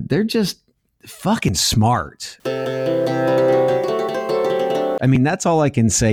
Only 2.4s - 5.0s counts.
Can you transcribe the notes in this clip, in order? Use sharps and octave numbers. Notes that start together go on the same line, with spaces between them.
C3 A4
C3
E3
C3 G4
G3
G4
G3 F#4
F#3 G4
A3 F#4
G4
A3
C5
F#3 A4
G4
F#3
C4
A3 D4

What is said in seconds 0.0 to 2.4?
They're just fucking smart.